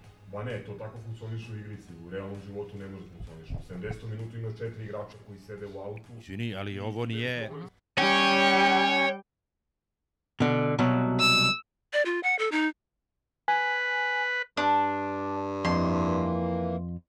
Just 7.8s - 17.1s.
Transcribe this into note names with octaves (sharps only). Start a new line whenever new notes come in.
G3 C#4 C#5 G5
B2 D3
C2 B2 F#3
E6
D5
F4
F#5
A4
D#4
B4 G#5
G2 D4
F2 E3 A#3 C6